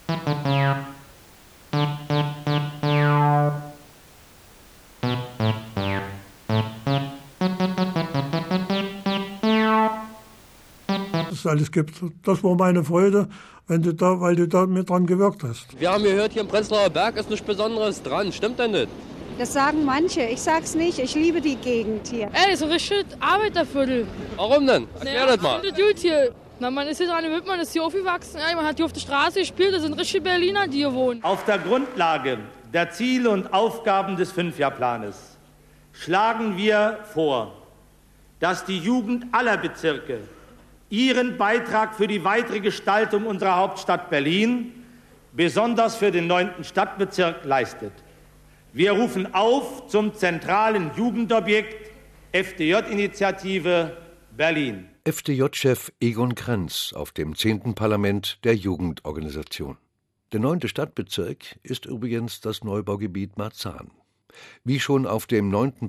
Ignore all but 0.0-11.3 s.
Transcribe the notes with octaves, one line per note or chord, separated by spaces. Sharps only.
E3
D3
C#3
D3
D3
D3
D3
B2
A2
G2
A2
C#3
F#3
F#3
F#3
E3
C#3
E3
F#3
G3
G3
A3
G3
E3